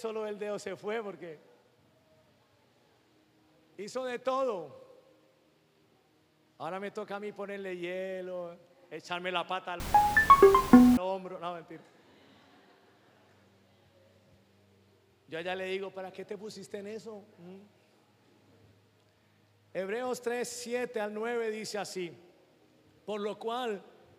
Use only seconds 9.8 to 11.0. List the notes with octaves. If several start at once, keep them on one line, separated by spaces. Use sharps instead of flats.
G#5
A6
C#6
G4
C6
B3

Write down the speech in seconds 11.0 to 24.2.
hombro. No, mentira. Yo ya le digo, ¿para qué te pusiste en eso? ¿Mm? Hebreos 3, 7 al 9 dice así. Por lo cual